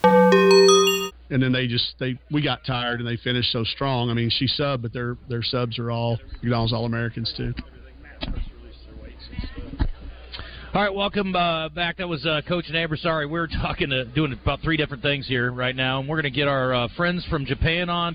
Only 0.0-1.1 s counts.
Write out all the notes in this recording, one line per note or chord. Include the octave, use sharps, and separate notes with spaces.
F#3
G4
A#5
D#6
F7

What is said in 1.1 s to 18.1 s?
and then they just they we got tired and they finished so strong. I mean, she subbed, but their their subs are all McDonald's All Americans too. All right, welcome uh, back. That was uh, Coach. Sorry, we're talking to doing about three different things here right now, and we're going to get our uh, friends from Japan on.